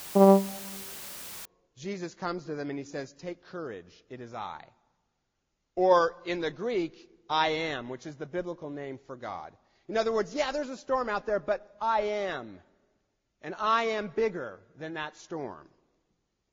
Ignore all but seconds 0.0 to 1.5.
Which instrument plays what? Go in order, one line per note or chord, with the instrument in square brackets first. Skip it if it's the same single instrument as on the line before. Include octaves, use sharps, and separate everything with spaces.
[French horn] G3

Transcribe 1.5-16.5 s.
Jesus comes to them and he says, Take courage, it is I. Or in the Greek, I am, which is the biblical name for God. In other words, yeah, there's a storm out there, but I am. And I am bigger than that storm.